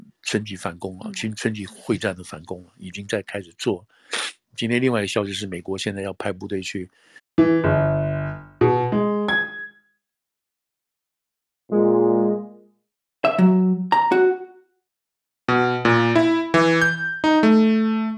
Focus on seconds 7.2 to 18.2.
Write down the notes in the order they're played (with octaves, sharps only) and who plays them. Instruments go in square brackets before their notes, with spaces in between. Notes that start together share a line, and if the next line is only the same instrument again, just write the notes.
[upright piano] E3
G1
B2
G#3
G#6
[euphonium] A#2 [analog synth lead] G#3
[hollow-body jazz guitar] E5
F#3
A#5
F#4
[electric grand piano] B2
A#2
E4
E3
G6
D#4
A3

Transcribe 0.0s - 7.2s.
春季反攻了，春春季会战的反攻了，已经在开始做。今天另外一个消息是，美国现在要派部队去